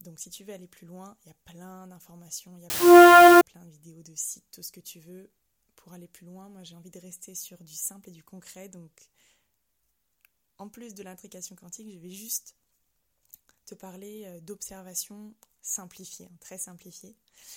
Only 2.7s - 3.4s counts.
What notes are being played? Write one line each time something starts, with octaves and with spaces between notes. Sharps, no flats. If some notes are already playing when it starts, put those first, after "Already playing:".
F4